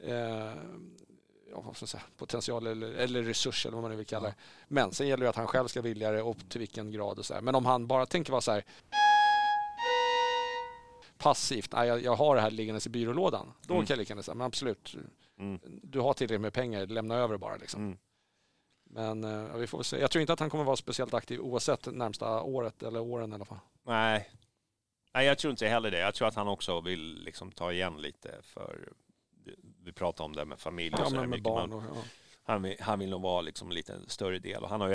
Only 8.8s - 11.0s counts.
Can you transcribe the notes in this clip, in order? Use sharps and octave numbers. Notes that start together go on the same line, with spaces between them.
G#5
B4 A#5